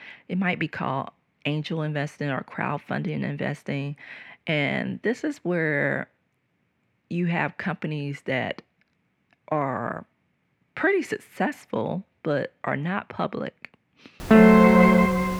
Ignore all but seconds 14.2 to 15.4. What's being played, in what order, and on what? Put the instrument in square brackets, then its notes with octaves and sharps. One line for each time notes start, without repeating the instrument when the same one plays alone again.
[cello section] F#3 C5 [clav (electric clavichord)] A3